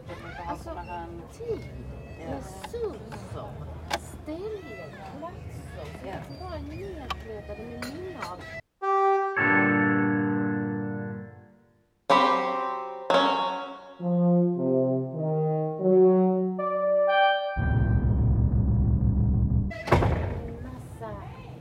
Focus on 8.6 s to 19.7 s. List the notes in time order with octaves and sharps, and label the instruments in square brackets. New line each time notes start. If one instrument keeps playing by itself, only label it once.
[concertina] G4
[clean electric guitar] G2 A#2 D3 F3 A4 C#5
[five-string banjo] F#3 C4 G4 B5
F#3 C#4
[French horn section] F3
C3
D#3
F#3
[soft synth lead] D5
[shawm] G5
[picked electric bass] D1 C2 G2 A#2